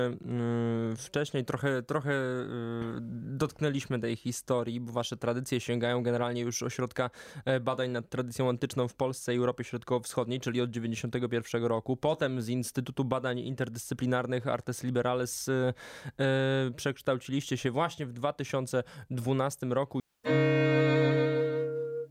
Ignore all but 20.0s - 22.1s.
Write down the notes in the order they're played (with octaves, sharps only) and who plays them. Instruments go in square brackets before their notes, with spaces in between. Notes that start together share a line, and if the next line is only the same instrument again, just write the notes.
[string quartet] C#3 D#4 [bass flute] A#4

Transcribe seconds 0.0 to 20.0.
mm, wcześniej, trochę, trochę dotknęliśmy tej historii, bo wasze tradycje sięgają generalnie już ośrodka e, badań nad tradycją antyczną w Polsce i Europie Środkowo-Wschodniej, czyli od 91 roku. Potem z Instytutu Badań Interdyscyplinarnych Artes Liberales e, e, przekształciliście się właśnie w 2012 roku